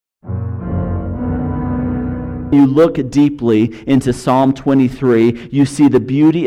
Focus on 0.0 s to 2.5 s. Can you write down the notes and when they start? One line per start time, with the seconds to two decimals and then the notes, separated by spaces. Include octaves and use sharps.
0.24 F#2 A#2
0.61 F#1 C2 F2 F3
1.16 F1 B1 F#2 D3 D#3 B3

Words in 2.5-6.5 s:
you look deeply into Psalm 23, you see the beauty